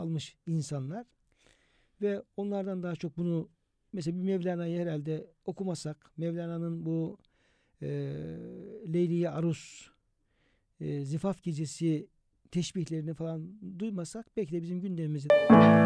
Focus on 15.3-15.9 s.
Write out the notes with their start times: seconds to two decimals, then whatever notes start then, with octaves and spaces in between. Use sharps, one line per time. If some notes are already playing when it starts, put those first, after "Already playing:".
Already playing: D5
15.50 A2 E3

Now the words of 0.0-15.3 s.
almış insanlar ve onlardan daha çok bunu mesela bir Mevlana'yı herhalde okumasak, Mevlana'nın bu e, Leyliye Arus, e, Zifaf Gecesi teşbihlerini falan duymasak belki de bizim gündemimizde